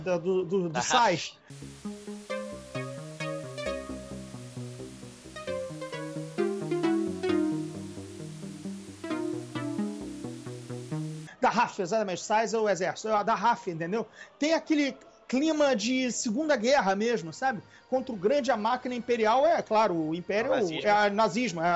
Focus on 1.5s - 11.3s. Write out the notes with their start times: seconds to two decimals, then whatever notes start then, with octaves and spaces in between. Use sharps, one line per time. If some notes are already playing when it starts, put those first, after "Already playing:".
Already playing: C#3
1.62 C#2
1.85 G#3
2.07 G#3
2.30 G#3 C5 D5
2.52 C2
2.75 C3 C#5 D#5
2.98 D#3
3.20 D#3 C#5 D#5
3.43 C3
3.58 D5
3.66 C2 C#5 D#5
3.89 C2
4.11 C2
4.34 B2
4.57 B2
4.79 C2
5.03 B2
5.25 C2
5.36 D#5
5.47 F#2 C5 D5
5.70 D#3
5.81 C5
5.92 D#3 B4 C#5
6.16 D#3
6.38 G#3 F4 G4
6.61 D#3
6.71 F4
6.83 G#3 E4 F#4
7.07 F#2
7.23 F#4
7.29 G2 D#4 F4
7.52 D#3
7.75 G2
7.97 G2
8.20 D#3
8.42 G2
8.65 G3
8.88 G2
9.04 E4
9.10 B2 D#4 F4
9.33 B2
9.55 B2 D4 E4
9.78 G#3
10.01 C2
10.24 B2
10.46 B2
10.70 B2
10.91 D#3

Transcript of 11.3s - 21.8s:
Da RAF, exatamente. SAIS é o exército. É da RAF, entendeu? Tem aquele clima de Segunda Guerra mesmo, sabe? Contra o grande a máquina imperial, é claro, o Império é o nazismo, é a